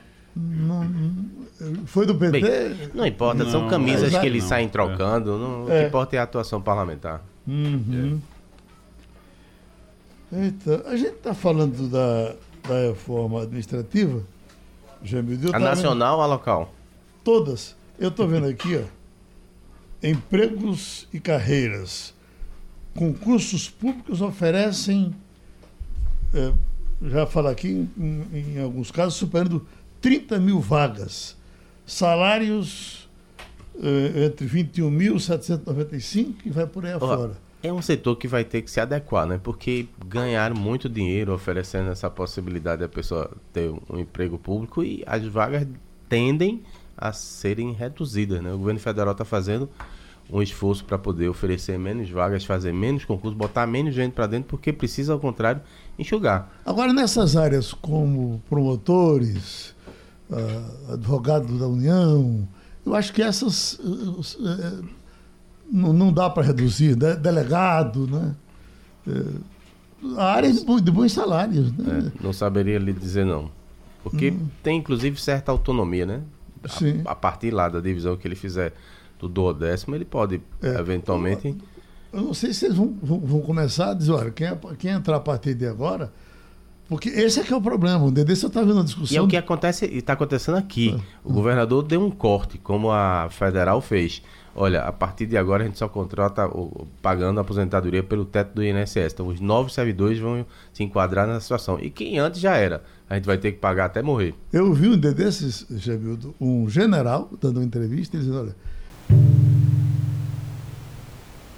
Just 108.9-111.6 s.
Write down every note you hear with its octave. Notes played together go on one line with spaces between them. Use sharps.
G#2 B2 D3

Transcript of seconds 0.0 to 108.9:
Não, foi do PT? Bem, não importa, não, são camisas que eles não, saem trocando. Não, O que importa é a atuação parlamentar. Uhum. Eita, a gente está falando da, da reforma administrativa, Jamil. A nacional ou a local? Todas. Eu estou vendo aqui, ó, empregos e carreiras. Concursos públicos oferecem, é, já falo aqui, em, em, alguns casos, superando 30 mil vagas. Salários é, entre 21.795 e vai por aí afora. É um setor que vai ter que se adequar, né? Porque ganhar muito dinheiro oferecendo essa possibilidade da pessoa ter um emprego público e as vagas tendem a serem reduzidas, né? O governo federal está fazendo um esforço para poder oferecer menos vagas, fazer menos concursos, botar menos gente para dentro, porque precisa, ao contrário, enxugar. Agora, nessas áreas como promotores, uh, advogado da União, eu acho que essas uh, não, não dá para reduzir, né? delegado, né? É, a área de, de bons salários. Né? É, não saberia lhe dizer não. Porque hum. tem inclusive certa autonomia, né? Sim. A, a, partir lá da divisão que ele fizer do duodécimo, ele pode é, eventualmente. Eu, eu, não sei se eles vão, vão, vão, começar a dizer, olha, quem, quem entrar a partir de agora. Porque esse é que é o problema. O Dedê só está vendo a discussão. E é o que acontece e está acontecendo aqui. É. O governador deu um corte, como a federal fez olha, a partir de agora a gente só contrata o, pagando a aposentadoria pelo teto do INSS. Então os novos servidores vão se enquadrar nessa situação. E quem antes já era, a gente vai ter que pagar até morrer. Eu vi um desses, Jamildo, um general dando uma entrevista, dizendo, olha,